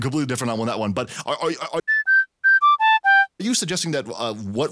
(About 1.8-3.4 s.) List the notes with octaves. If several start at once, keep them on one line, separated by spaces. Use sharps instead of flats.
A6
G6
G6
D6
A5
G5